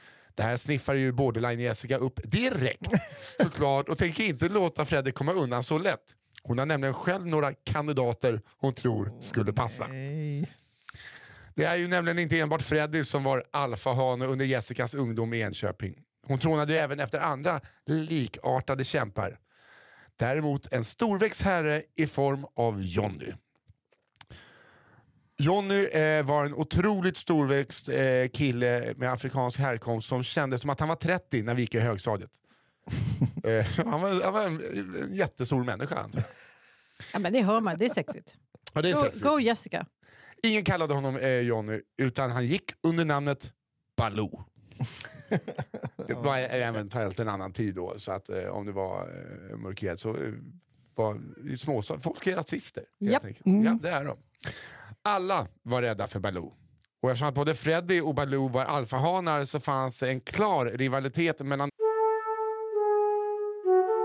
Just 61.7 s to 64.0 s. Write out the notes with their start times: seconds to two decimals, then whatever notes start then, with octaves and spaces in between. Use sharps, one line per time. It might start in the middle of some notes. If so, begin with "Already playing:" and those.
61.80 A4
62.73 G#4
63.64 F#4
63.87 A4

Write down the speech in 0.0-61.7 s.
Det här sniffar ju borderline Jessica upp direkt såklart och tänker inte låta Freddy komma undan så lätt. Hon har nämligen själv några kandidater hon tror skulle passa. Nej. Det är ju nämligen inte enbart Freddy som var alfahane under Jessicas ungdom i Enköping. Hon trånade ju även efter andra likartade kämpar. Däremot en storväxt herre i form av Jonny. Jonny eh, var en otroligt storväxt eh, kille med afrikansk härkomst som kände som att han var 30 när vi gick i högstadiet. eh, han, var, han var en, en jättestor människa. Ja, men det hör man, det är sexigt. Ja, det är Go, sexigt. go Jessica. Ingen kallade honom eh, Johnny, utan han gick under namnet Baloo. det var eventuellt en annan tid då, så att eh, om det var eh, mörkhyad så eh, var småstad, folk är rasister. Japp. enkelt. Ja, det är de. Alla var rädda för Baloo. Och eftersom att både Freddy och Baloo var alfahanar så fanns en klar rivalitet mellan